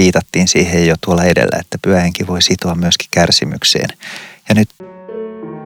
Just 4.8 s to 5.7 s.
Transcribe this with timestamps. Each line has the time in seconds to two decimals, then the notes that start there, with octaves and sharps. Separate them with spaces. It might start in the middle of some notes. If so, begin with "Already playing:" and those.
Already playing: F#3
5.08 A3
5.43 D#3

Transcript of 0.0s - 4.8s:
viitattiin siihen jo tuolla edellä, että pyöhenki voi sitoa myöskin kärsimykseen. Ja nyt,